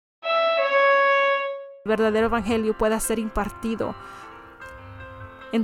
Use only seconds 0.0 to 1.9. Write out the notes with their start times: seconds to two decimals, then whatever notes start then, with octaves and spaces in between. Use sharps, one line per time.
0.24 E5
0.60 C#5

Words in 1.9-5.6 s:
verdadero evangelio pueda ser impartido en